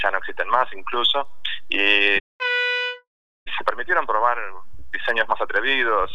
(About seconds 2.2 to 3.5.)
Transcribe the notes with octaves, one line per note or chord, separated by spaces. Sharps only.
B4